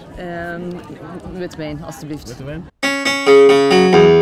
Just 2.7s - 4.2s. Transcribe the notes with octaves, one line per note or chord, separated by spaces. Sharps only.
C#4
C#4
C#3
C#3
F#3
E2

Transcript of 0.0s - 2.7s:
Um, witwijn, alstublieft. Witwijn?